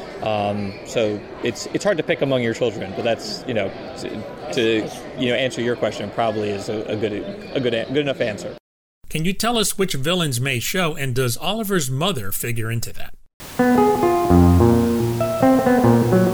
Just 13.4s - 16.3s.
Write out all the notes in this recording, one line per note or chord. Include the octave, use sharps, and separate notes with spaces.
B3
G#4
F4
F2
A#2
E5
C4
B3
A#2
F#3